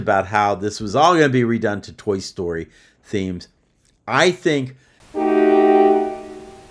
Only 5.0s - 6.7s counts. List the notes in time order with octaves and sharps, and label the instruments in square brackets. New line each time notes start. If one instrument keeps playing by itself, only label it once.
[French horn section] A3 D#4 F#4 G4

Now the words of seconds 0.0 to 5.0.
about how this was all going to be redone to Toy Story themes? I think